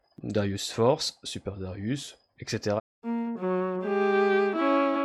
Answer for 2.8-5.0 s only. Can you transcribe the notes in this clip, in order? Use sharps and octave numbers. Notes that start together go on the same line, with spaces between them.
A#3
F#3
G#3 G4
C#4 E4